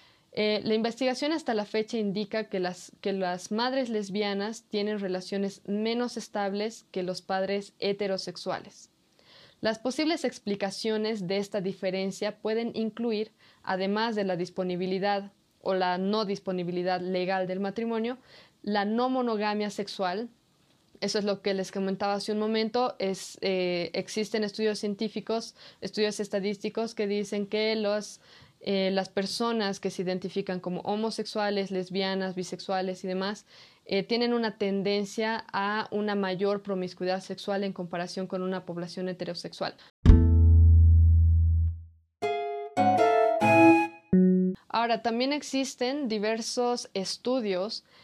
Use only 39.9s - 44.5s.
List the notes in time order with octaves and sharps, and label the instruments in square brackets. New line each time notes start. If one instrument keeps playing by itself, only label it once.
[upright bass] E2 A3
[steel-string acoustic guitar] G#4 F5
G#2 C#4 F#5
[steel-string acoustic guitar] D#4 E5 F5 [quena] A4
[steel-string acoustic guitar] A2 C3 E4 [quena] G#5
[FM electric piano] F#3